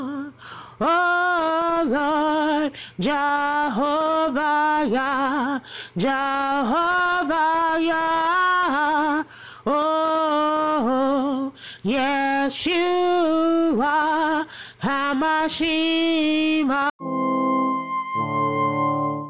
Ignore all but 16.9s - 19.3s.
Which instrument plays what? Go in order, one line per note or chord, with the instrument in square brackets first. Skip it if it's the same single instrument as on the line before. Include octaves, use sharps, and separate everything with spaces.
[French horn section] E3 G#3 C4 [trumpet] C6
[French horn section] A2 D3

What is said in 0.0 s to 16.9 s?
Oh Lord, Jehovah, Yah, Jehovah, Yah. Oh, Yeshua, Hamashima,